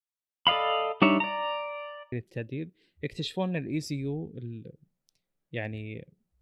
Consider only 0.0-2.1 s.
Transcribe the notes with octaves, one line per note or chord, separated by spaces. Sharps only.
A4 D5 D#5 F5 B5
G3 D4 D#4 C#5 E5
D5 A#5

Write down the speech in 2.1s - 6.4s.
للتعديل يكتشفون إن ال ECU يعني